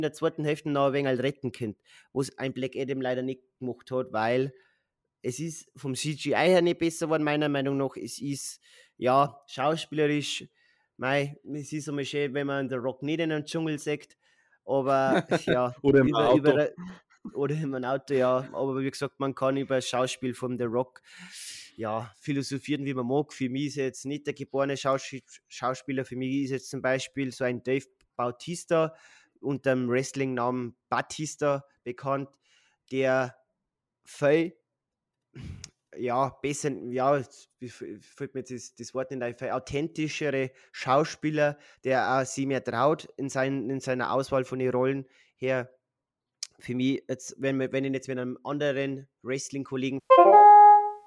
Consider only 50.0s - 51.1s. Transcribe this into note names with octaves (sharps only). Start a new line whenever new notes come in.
C5
F4
G3
G#4